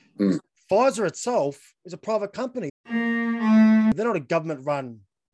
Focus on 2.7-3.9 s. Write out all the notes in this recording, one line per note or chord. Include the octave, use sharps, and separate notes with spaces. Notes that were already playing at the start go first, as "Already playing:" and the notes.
A#3
A3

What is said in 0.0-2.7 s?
mm. Pfizer itself is a private company.